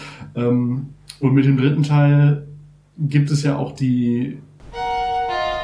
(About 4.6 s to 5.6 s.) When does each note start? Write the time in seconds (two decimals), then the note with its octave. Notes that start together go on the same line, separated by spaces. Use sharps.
4.72 A#4 F#5
5.28 F4 D#5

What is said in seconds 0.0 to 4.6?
Ähm, und mit dem dritten Teil gibt es ja auch die,